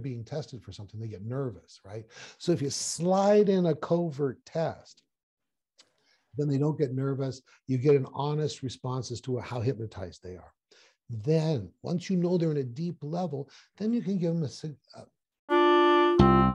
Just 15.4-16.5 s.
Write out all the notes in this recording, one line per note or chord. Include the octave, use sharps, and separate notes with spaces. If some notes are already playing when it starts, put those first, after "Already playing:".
D4 F4
C2 C4